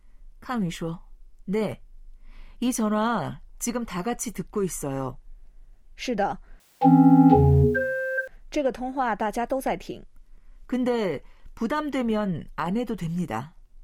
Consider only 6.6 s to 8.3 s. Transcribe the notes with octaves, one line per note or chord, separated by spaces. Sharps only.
E3 C4 C#4
E2 C#3
C5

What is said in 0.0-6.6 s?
康宇说：“ 네이전화지금다같이듣고있어요。 是的，